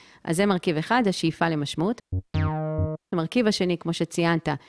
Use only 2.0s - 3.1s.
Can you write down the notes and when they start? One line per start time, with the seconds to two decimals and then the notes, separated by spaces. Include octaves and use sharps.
2.12 F#2
2.34 F#2 D#3
2.78 F#2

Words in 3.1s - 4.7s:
המרכיב השני, כמו שציינת,